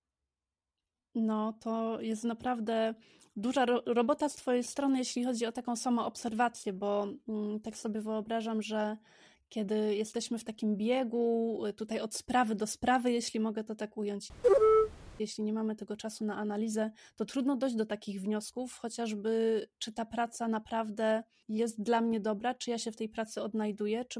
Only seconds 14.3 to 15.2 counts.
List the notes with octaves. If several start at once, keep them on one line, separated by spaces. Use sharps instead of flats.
B4
G4
C#5
A4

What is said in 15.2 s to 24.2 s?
jeśli nie mamy tego czasu na analizę, to trudno dojść do takich wniosków, chociażby czy ta praca naprawdę jest dla mnie dobra, czy ja się w tej pracy odnajduję, czy